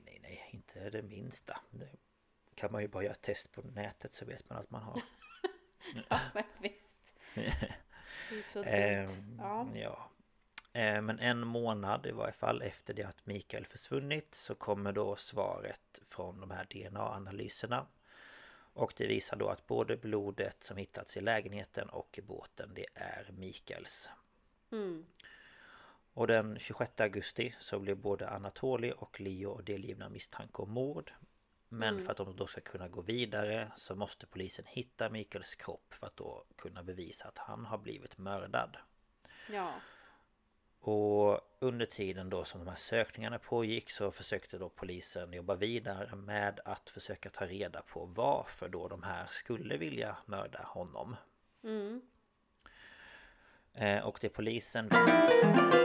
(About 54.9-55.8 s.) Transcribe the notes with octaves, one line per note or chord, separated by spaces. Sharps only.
F2 A#2 A#3 F5 B5
D#4 E4 G4 D5
A#4 B4
E3 G#3
C4 F4 D5
F4 B4 C5